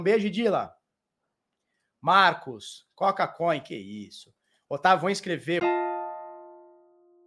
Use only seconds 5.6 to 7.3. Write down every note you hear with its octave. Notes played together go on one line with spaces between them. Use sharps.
F4 D#5 A5